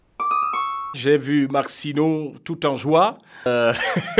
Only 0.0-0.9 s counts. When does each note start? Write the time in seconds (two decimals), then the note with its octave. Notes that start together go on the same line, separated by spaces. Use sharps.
0.20 D6
0.31 D#6
0.42 E6
0.53 C#6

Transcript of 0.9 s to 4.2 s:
J'ai vu Maxino tout en joie. Euh,